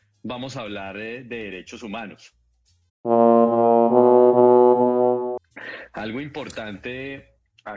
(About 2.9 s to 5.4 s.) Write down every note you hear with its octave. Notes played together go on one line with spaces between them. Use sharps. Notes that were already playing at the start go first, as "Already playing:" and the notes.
A#2
A#2
B2
B2
B2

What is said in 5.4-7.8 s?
Algo importante